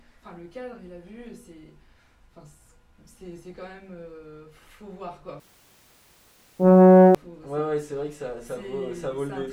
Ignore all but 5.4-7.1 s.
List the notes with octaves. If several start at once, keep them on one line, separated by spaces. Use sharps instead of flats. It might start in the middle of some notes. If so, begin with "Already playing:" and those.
F#3